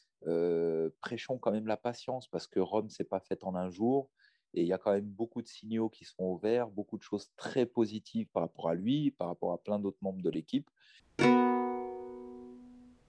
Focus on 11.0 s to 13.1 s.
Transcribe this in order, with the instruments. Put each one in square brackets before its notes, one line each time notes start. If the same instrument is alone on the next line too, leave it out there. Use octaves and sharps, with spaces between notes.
[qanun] B3 F#4 A#4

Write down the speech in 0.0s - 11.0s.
euh, prêchons quand même la patience parce que Rome s'est pas faite en un jour. Et il y a quand même beaucoup de signaux qui sont ouverts, beaucoup de choses très positives par rapport à lui, par rapport à plein d'autres membres de l'équipe.